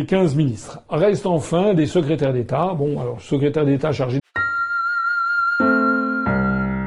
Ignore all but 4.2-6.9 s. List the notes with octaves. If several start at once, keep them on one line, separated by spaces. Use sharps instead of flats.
F6 A#6
A3 C4
C2